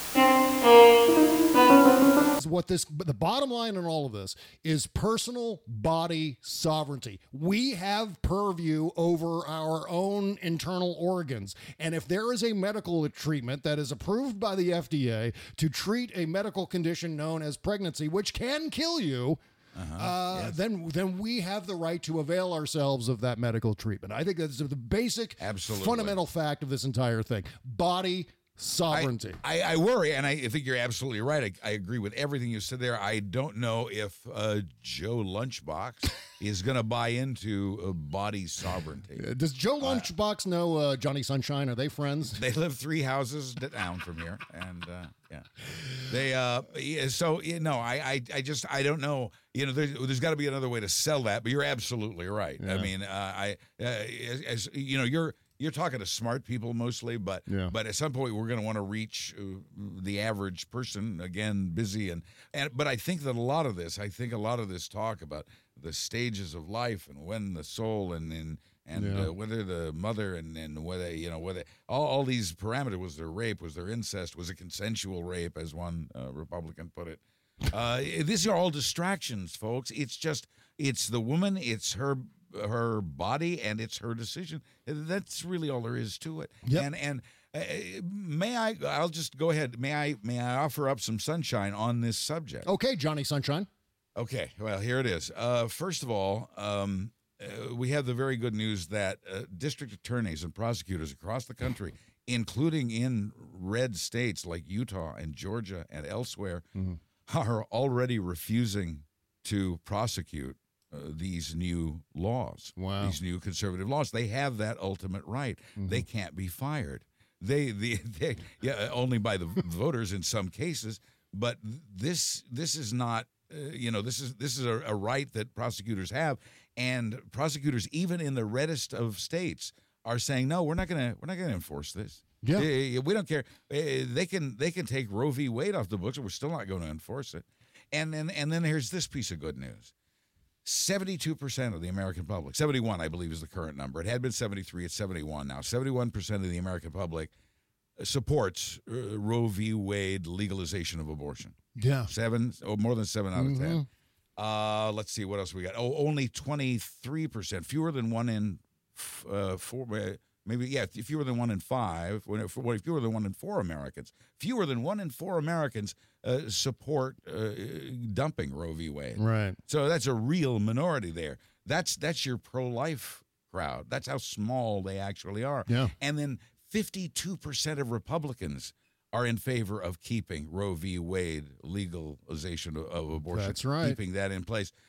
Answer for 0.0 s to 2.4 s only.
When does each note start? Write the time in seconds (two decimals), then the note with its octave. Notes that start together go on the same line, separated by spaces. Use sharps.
0.15 C4 D4
0.61 A#3
1.08 E4
1.17 D#4
1.23 E4
1.54 B3 D4
1.70 C#4
1.85 C4
2.02 C#4
2.17 D4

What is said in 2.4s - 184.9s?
what this, the bottom line in all of this is personal body sovereignty. We have purview over our own internal organs. And if there is a medical treatment that is approved by the FDA to treat a medical condition known as pregnancy, which can kill you, uh, then then we have the right to avail ourselves of that medical treatment. I think that's the basic, Absolutely. fundamental fact of this entire thing: body sovereignty. I, I worry, and I think you're absolutely right. I, I agree with everything you said there. I don't know if uh, Joe Lunchbox is going to buy into uh, body sovereignty. Does Joe Lunchbox know uh, Johnny Sunshine? Are they friends? They live three houses down from here, and uh, yeah, they. Uh, yeah, so you know, I, I, I just, I don't know. You know, there's, there's got to be another way to sell that. But you're absolutely right. I mean, uh, I, uh, as, as you know, you're. You're talking to smart people mostly, but Yeah. but at some point we're going to want to reach uh, the average person again, busy and and. But I think that a lot of this, I think a lot of this talk about the stages of life and when the soul and and and Yeah. uh, whether the mother and, and whether you know whether all, all these parameters was there rape was there incest was it consensual rape as one uh, republican put it uh, these are all distractions folks it's just it's the woman it's her her body and it's her decision that's really all there is to it Yep. and and uh, may i i'll just go ahead may i may i offer up some sunshine on this subject Okay, Johnny Sunshine. Okay, well, here it is. Uh, first of all, um, uh, we have the very good news that uh, district attorneys and prosecutors across the country, including in red states like Utah and Georgia and elsewhere, are already refusing to prosecute uh, these new laws, Wow. these new conservative laws. They have that ultimate right. They can't be fired. They, the, they, yeah, only by the voters in some cases. But this, this is not. Uh, you know, this is this is a, a right that prosecutors have, and prosecutors, even in the reddest of states, are saying, no, we're not gonna we're not gonna enforce this. Yeah. We don't care. Eh, They can they can take Roe v. Wade off the books, and we're still not going to enforce it. And then and then here's this piece of good news. 72% of the American public, 71 I believe is the current number. It had been 73, it's 71 now. 71% of the American public supports uh, Roe v. Wade legalization of abortion. Yeah. Seven, or more than seven out of 10. Uh, let's see what else we got. Oh, only 23%, fewer than one in f- uh, four, uh, maybe, yeah, fewer than one in five, when it- well, fewer than one in four Americans. Fewer than one in four Americans uh, support uh, dumping Roe v. Wade. Right. So that's a real minority there. That's that's your pro-life crowd. That's how small they actually are. Yeah. And then 52% of Republicans are in favor of keeping Roe v. Wade legalization of, of abortion. That's right. Keeping that in place.